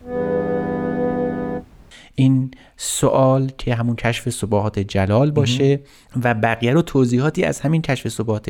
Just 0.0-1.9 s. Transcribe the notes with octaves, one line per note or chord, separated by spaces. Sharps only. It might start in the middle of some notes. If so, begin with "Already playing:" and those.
E2 G2 B3